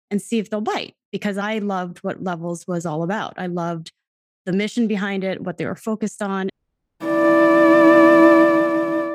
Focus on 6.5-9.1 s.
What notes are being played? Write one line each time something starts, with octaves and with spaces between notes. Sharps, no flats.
E4 D5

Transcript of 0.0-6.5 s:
and see if they'll bite because I loved what Levels was all about. I loved the mission behind it, what they were focused on.